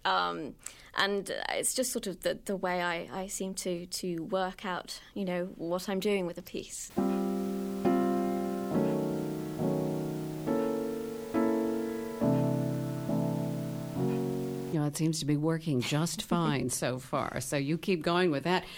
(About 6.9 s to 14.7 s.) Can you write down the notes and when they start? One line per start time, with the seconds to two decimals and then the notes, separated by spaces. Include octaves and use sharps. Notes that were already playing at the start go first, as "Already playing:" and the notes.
6.96 G3 C4 F4
7.85 G3 C4 F4
8.71 D#3 F#3 A3 C#4
9.59 D#3 F#3 A3 C#4
10.46 A#3 C#4 E4 A4
11.34 A#3 C#4 E4 A4
12.21 C3 E3 A3 D4
13.08 C3 E3 A3 D4
13.96 C#3 F#3 A#3